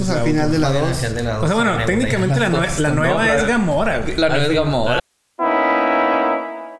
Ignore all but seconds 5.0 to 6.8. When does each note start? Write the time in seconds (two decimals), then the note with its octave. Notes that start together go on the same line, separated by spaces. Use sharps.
5.41 A#3 B3 C#4 D#4 E4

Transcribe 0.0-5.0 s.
Pues la al final de la Al 2. final de la O sea, bueno, técnicamente la, nue- la nueva es Gamora, güey. La nueva es Gamora.